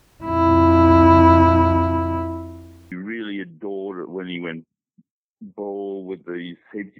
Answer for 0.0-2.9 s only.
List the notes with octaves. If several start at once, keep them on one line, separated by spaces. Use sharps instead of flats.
F2 E4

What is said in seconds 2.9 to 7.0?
really adored it when he went ball with the safety